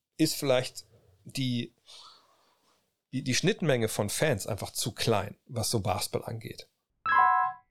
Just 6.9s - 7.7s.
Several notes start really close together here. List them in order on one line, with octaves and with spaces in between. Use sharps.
E6 G#6 C6 B5 F#5